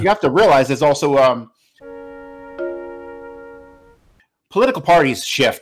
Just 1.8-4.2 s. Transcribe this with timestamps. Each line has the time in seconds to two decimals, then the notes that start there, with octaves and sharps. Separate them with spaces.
1.81 C#4 A#4
2.59 F4 C#5 D#5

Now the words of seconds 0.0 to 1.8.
you have to realize there's also um,